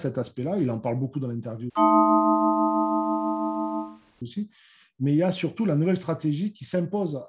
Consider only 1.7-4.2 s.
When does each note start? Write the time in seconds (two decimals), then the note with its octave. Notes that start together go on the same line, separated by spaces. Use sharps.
1.75 A3 D#4 E5 A5 C6 D#6